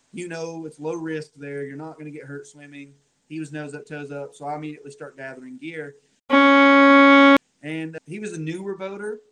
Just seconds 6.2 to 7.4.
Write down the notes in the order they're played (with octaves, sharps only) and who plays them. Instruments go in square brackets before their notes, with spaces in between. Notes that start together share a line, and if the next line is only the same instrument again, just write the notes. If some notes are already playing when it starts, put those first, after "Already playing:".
[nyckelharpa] C#4